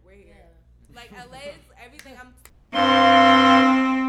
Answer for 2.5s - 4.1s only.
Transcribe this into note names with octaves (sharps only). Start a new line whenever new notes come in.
G2 C4 F5 C6